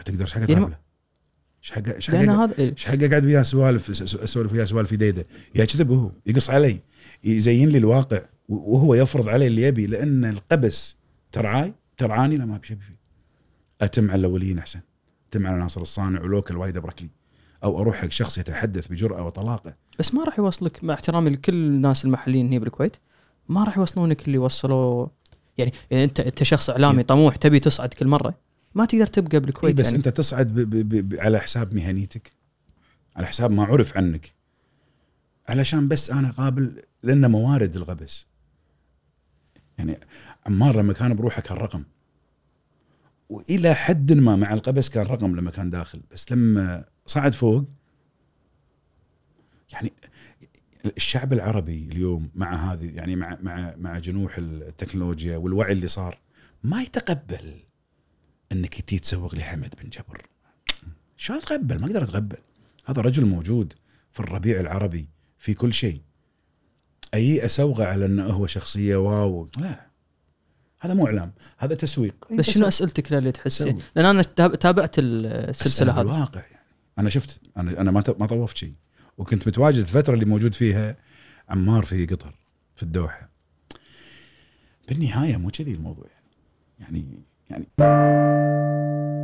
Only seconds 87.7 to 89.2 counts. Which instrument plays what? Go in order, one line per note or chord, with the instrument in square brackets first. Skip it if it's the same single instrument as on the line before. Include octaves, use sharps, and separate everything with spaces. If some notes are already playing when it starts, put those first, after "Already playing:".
[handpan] D3 D5 F5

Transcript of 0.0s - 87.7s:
تقدر. إيش حق يعني إيش حق إيش لأن حق هذا إيه. إيش حق قاعد وياه سوالف اسولف وياه سوالف في ديده. يكذب هو. يقص علي. يزين لي الواقع. وهو يفرض علي اللي يبي. لأن القبس ترعاي ترعاني لا ما بشبي فيه. أتم على الاوليين أحسن. أتم على ناصر الصانع. ولوكل وايد أبركلي. أو أروح حق شخص يتحدث بجرأة وطلاقة. بس ما راح يوصلك مع احترامي لكل الناس المحليين هنا بالكويت ما راح يوصلونك اللي وصلوا. يعني, يعني أنت أنت شخص إعلامي طموح تبي تصعد كل مرة ما تقدر تبقى إيه بالكويت بس يعني. أنت تصعد ب ب ب على حساب مهنيتك على حساب ما عرف عنك. علشان بس أنا قابل لأن موارد الغبس. يعني عمار لما كان بروحه كان رقم. وإلى حد ما مع القبس كان رقم لما كان داخل. بس لما صعد فوق. يعني الشعب العربي اليوم مع هذه يعني مع مع مع جنوح التكنولوجيا والوعي اللي صار ما يتقبل إنك تي تسوق لي حمد بن جبر. شلون اتقبل ما أقدر اتقبل هذا رجل موجود في الربيع العربي في كل شيء. أي أسوقه على إنه هو شخصية واو؟ لا. هذا مو إعلام هذا تسويق. بس شنو أسئلتك اللي تحس؟ سوي. لأن أنا تاب- تابعت السلسلة هذه. الواقع يعني أنا شفت أنا أنا ما ما طوفت شيء. وكنت متواجد الفترة اللي موجود فيها عمار في قطر في الدوحة. بالنهاية مو كذي الموضوع. يعني يعني